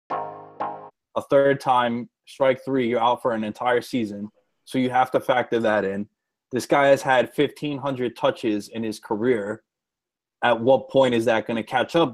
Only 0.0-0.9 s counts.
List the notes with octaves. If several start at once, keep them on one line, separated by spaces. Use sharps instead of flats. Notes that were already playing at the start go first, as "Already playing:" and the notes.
G#2 D#3 G#3 C4 F4
G#2 D#3 G#3 C4 F4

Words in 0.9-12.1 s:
A third time, strike three, you're out for an entire season. So you have to factor that in. This guy has had 1,500 touches in his career. At what point is that going to catch up?